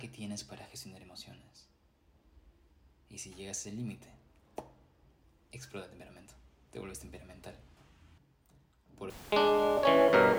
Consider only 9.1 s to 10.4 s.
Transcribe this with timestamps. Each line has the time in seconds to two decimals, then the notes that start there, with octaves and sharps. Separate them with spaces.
9.32 G#3 D4
9.83 E3 C#4 C#5
10.13 G2 B2 A#4